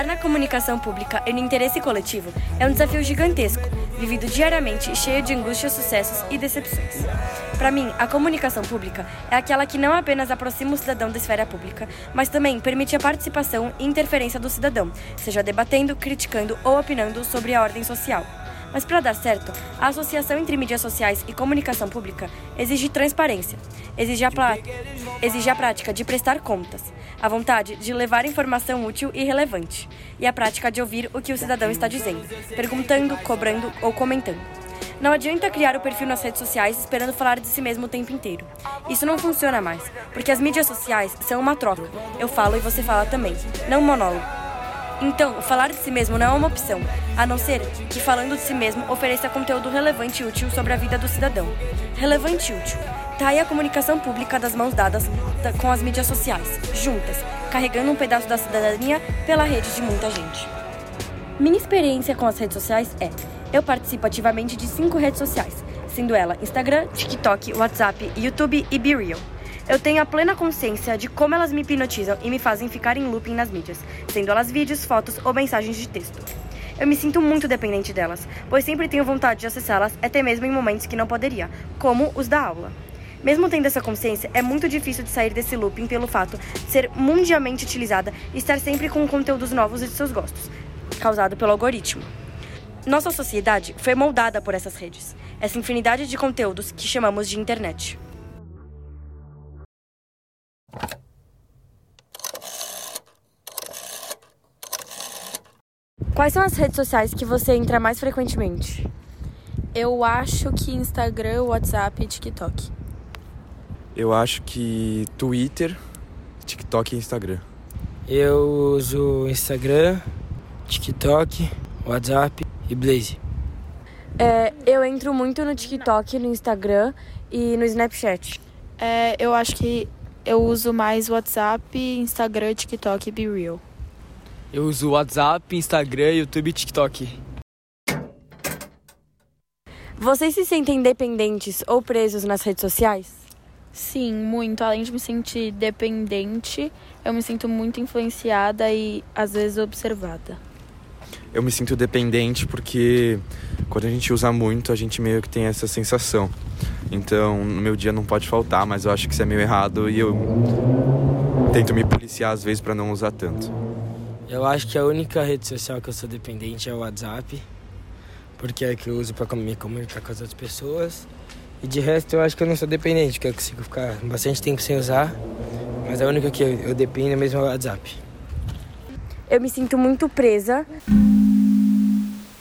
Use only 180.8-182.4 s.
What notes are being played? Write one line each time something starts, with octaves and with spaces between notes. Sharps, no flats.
G#3 C4